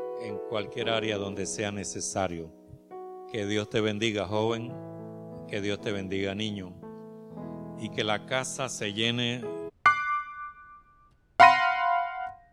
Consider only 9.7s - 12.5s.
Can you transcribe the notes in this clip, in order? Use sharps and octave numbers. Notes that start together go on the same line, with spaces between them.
D6 F#6 C7
F5 F#5 B5 C6 A#6 D#7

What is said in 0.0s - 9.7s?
en cualquier área donde sea necesario. Que Dios te bendiga, joven, que Dios te bendiga, niño, y que la casa se llene